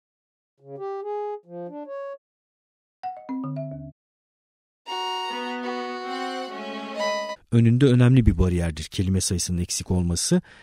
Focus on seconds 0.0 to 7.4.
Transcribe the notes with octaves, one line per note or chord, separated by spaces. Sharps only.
C#3
G4
G#4
F3
D4
C#5
F#5
D#5
C4
D3
E5
D#2
F#4 A#5
B3
F#4
C4 F#5
G#3 A3 C#4
D#5 B5